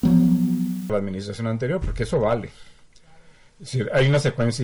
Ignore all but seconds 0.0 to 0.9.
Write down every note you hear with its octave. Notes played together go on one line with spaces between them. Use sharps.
F3 F#3 B3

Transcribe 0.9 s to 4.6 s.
la administración anterior, porque eso vale. Hay una secuencia